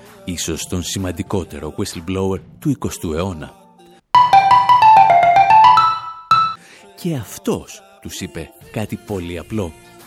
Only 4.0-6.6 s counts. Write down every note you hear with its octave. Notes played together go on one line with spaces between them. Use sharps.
B5
G5
B5
B5
A5
G5
F5
F5
G5
A5
B5
E6
E6